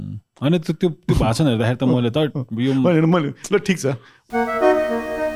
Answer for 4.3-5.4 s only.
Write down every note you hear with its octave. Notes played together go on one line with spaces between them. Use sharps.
A#3 F#5
E5
D#4 F#4 D#5
D#5
A#3
D#4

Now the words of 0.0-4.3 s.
होइन त्यो त्यो भाषण हेर्दाखेरि त मैले त होइन मैले ल ठिक छ।